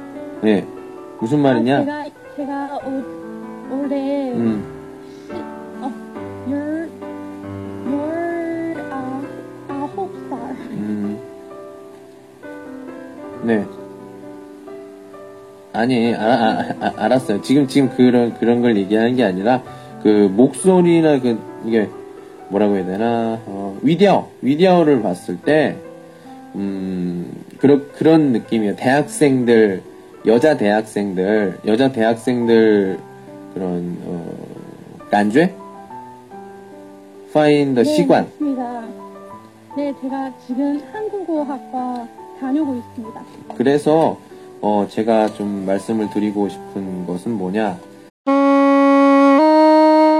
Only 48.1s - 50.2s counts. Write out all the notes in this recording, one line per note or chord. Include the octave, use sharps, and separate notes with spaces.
C#4
D#4